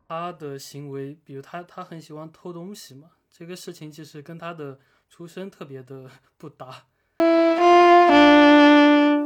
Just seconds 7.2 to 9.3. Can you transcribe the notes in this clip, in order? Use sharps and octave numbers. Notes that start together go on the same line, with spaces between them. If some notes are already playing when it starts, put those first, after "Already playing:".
Already playing: E4
F4
D4